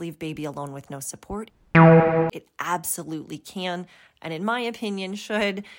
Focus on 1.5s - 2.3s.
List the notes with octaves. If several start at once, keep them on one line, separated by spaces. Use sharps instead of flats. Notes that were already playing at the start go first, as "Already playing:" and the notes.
E3